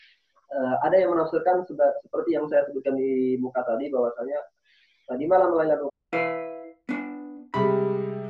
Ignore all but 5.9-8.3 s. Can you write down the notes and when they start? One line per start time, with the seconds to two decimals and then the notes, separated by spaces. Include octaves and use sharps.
6.13 E4 B4 F5
6.89 B3 D4
7.54 C3 G3 G#3 B5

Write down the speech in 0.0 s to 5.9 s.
uh, ada yang menafsirkan seperti yang saya sebutkan di muka tadi bahwasanya uh, di malam Lailatul